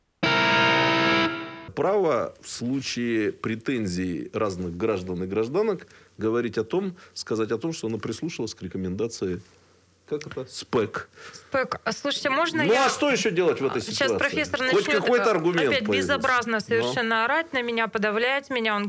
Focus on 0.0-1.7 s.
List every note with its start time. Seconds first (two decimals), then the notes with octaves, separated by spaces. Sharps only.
0.24 E4 A#4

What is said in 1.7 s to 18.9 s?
право в случае претензий разных граждан и гражданок говорить о том, сказать о том, что она прислушалась к рекомендации как это? СПЭК. СПЭК. А слушайте, можно ну, я... а что еще делать в этой Сейчас ситуации? Сейчас профессор Хоть начнет какой-то аргумент опять появился. безобразно совершенно Но. орать на меня, подавлять меня. Он